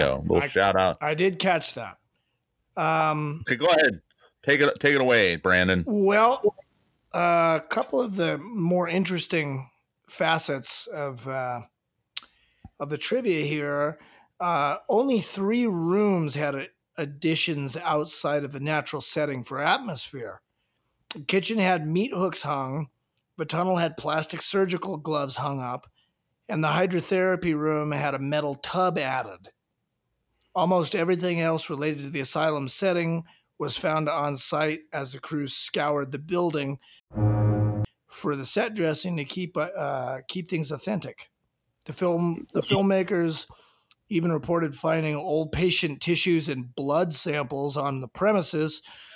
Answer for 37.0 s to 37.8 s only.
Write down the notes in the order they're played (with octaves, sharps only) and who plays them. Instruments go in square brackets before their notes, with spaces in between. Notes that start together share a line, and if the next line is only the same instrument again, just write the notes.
[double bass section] A1 G#2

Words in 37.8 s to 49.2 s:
for the set dressing to keep uh, keep things authentic. The film the filmmakers even reported finding old patient tissues and blood samples on the premises,